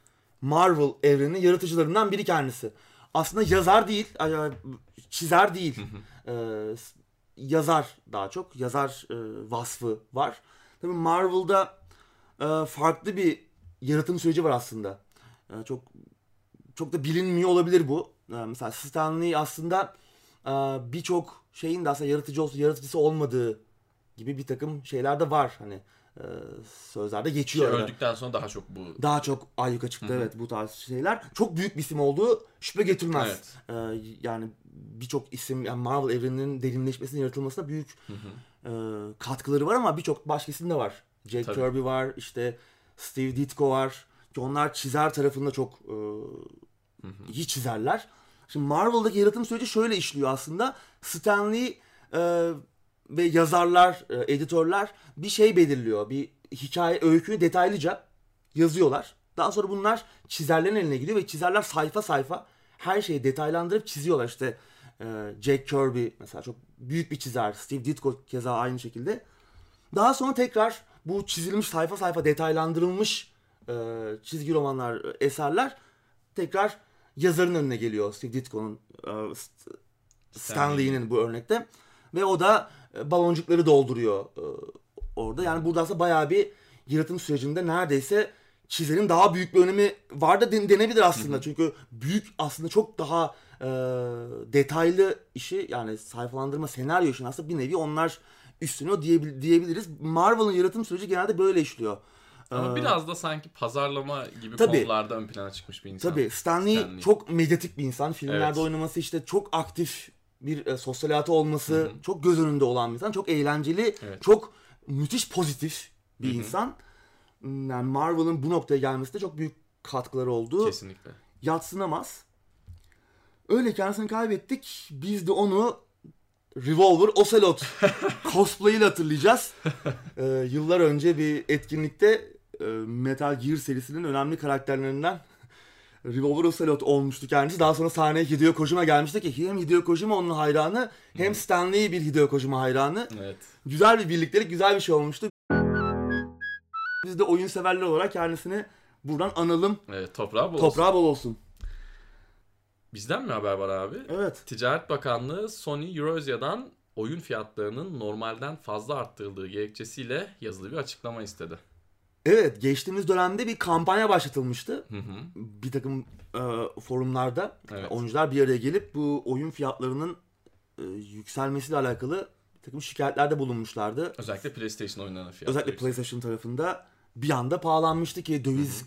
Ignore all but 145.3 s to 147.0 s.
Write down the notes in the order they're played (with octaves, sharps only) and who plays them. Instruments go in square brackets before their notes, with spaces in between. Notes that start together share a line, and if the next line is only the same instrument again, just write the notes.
[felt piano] E2 B2 G#3 [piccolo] F#6
[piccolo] F#6
E6
G#6
G#6
E6
F#6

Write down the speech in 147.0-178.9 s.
Biz de oyun severler olarak kendisini buradan analım. Evet, toprağı bol toprağı olsun. bol olsun. Bizden mi haber var abi? Evet. Ticaret Bakanlığı Sony Eurasia'dan oyun fiyatlarının normalden fazla arttırıldığı gerekçesiyle yazılı bir açıklama istedi. Evet geçtiğimiz dönemde bir kampanya başlatılmıştı. Hı hı. Bir takım e, forumlarda evet. oyuncular bir araya gelip bu oyun fiyatlarının e, yükselmesiyle alakalı bir takım şikayetlerde bulunmuşlardı. Özellikle PlayStation oyunlarının fiyatları. Özellikle. PlayStation tarafında bir anda pahalanmıştı ki döviz hı hı.